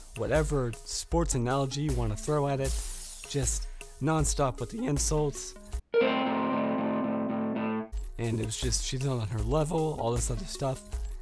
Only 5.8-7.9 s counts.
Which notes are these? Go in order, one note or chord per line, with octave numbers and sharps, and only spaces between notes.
A#4
A2 C4 C5
A2
A2
A2
A2
A2
A2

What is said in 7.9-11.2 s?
And it was just, she's not on her level, all this other stuff.